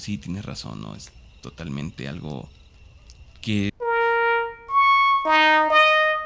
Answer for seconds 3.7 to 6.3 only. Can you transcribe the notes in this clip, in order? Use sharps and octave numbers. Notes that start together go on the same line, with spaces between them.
A#4
C#6
D#4
D#5